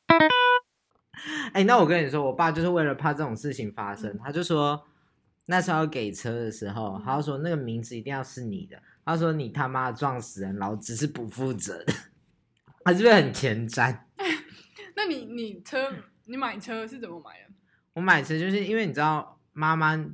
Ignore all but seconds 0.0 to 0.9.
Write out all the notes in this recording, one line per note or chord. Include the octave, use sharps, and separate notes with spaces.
E4
D#4
B4